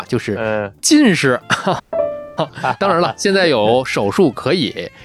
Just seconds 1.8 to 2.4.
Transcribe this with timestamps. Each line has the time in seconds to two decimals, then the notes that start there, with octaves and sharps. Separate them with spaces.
1.93 E5
1.98 D5